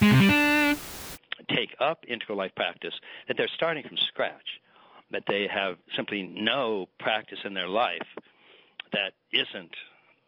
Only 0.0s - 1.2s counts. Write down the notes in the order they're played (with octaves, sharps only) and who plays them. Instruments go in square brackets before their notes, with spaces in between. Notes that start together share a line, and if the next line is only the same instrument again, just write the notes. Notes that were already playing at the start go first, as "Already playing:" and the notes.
[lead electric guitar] G#3
C3
G3
D4